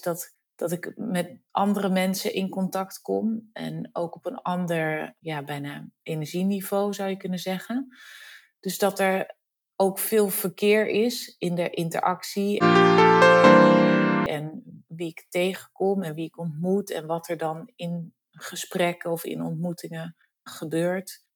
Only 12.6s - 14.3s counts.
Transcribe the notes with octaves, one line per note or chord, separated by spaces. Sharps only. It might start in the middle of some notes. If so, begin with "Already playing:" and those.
Already playing: A#2 F3 A#3 D4 F4 G4
G4
A4
C5
E3 G3 A#3 D4 C5